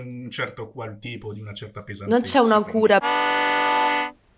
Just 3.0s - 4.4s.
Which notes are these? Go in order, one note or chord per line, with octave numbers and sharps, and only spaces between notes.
B3 D4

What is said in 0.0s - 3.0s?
un certo qual tipo, di una certa pesantezza. Non c'è una cura